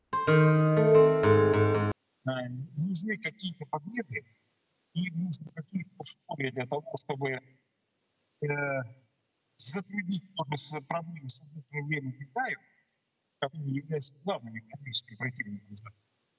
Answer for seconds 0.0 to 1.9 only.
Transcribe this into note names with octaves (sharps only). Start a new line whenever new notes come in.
C5
D#3
A3
C4
G#2
G#2
G#2